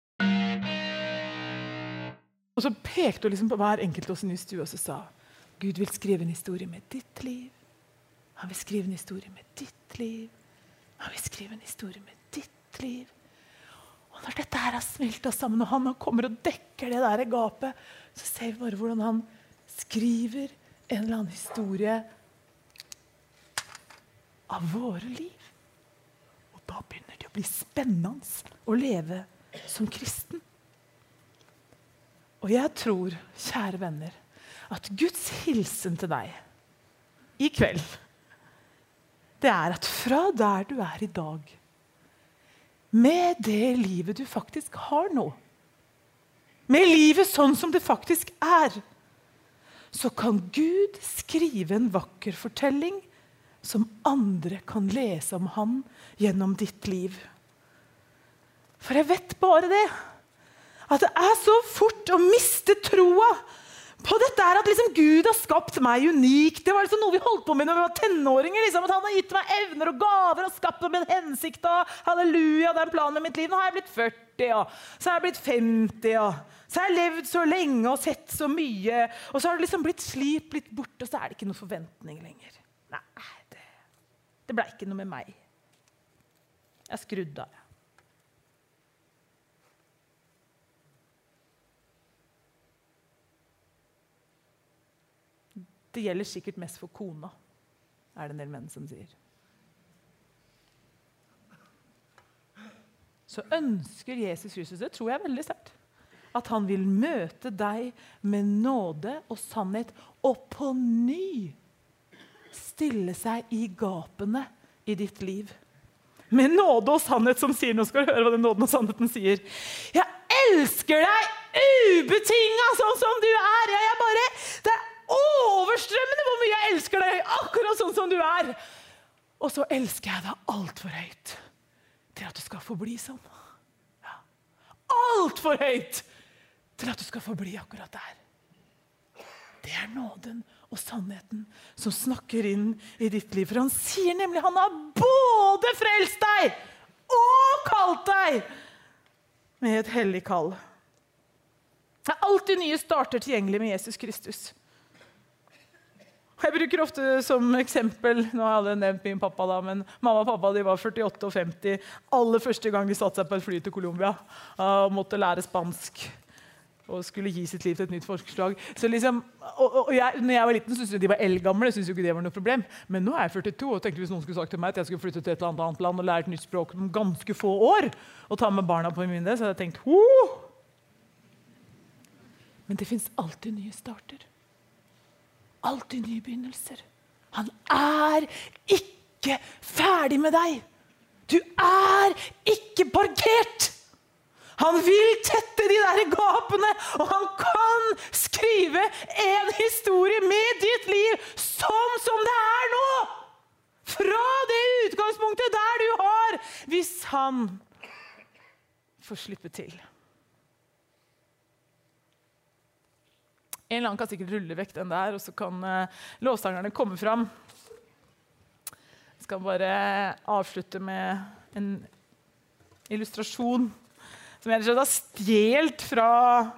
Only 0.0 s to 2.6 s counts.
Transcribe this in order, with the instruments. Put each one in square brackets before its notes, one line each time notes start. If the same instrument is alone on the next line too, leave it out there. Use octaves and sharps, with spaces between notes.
[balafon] G3 [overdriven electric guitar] A#3 F4
[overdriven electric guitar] B1 D#4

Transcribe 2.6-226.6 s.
og så pekte hun liksom på hver enkelt av oss i stua og så sa Gud vil skrive en historie med ditt liv. Han vil skrive en historie med ditt liv. Han vil skrive en historie med ditt liv. Og Når dette her har smelta sammen, og han kommer og dekker det der gapet, så ser vi bare hvordan han skriver en eller annen historie av våre liv. Og da begynner det å bli spennende å leve som kristen. Og jeg tror, kjære venner, at Guds hilsen til deg i kveld, det er at fra der du er i dag med det livet du faktisk har nå, med livet sånn som det faktisk er, så kan Gud skrive en vakker fortelling som andre kan lese om han gjennom ditt liv. For jeg vet bare det. At det er så fort å miste troa på dette her at liksom Gud har skapt meg unik. Det var liksom noe vi holdt på med når vi var tenåringer. Liksom, at Han har gitt meg evner og gaver og skapt meg med en hensikt. Og halleluja, det er en plan med mitt liv. Nå har jeg blitt 40, og så har jeg blitt 50. Og så har jeg levd så lenge og sett så mye. Og så har det liksom blitt slip litt bort, og så er det ikke noe forventning lenger. Nei, det, det ble ikke noe med meg. Jeg skrudde av. Det gjelder sikkert mest for kona, er det en del menn som sier. Så ønsker Jesus Kristus, det tror jeg veldig sterkt, at han vil møte deg med nåde og sannhet, og på ny stille seg i gapene i ditt liv. Med nåde og sannhet som sier Nå skal du høre hva den nåden og sannheten sier. Jeg elsker deg ubetinga sånn som du er! Jeg bare, det er overstrømmende hvor mye jeg elsker deg, akkurat sånn som du er. Og så elsker jeg deg altfor høyt til at du skal forbli sånn. Ja. Altfor høyt til at du skal forbli akkurat der. Det er nåden og sannheten som snakker inn i ditt liv. For han sier nemlig han har både frelst deg og kalt deg med et hellig kall. Det er alltid nye starter tilgjengelig med Jesus Kristus. Jeg bruker ofte som eksempel Nå har alle nevnt min pappa, da, men mamma og pappa de var 48 og 50 aller første gang de satte seg på et fly til Colombia og måtte lære spansk og skulle gi sitt liv til et nytt forskerslag Så liksom, når jeg var liten, syntes jeg de var eldgamle. Synes jo ikke det var noe problem. Men nå er jeg 42 og tenkte hvis noen skulle sagt til meg at jeg skulle flytte til et eller annet land og lære et nytt språk om ganske få år, og ta med barna på min del, så hadde jeg tenkt Hoo! Men det fins alltid nye starter alltid nye begynnelser. Han er ikke ferdig med deg. Du er ikke parkert! Han vil tette de der gapene, og han kan skrive en historie med ditt liv sånn som det er nå! Fra det utgangspunktet der du har, hvis han får slippe til. En eller annen kan sikkert rulle vekk den der, og så kan uh, lovsangerne komme fram. Jeg skal bare avslutte med en illustrasjon som jeg har stjålet fra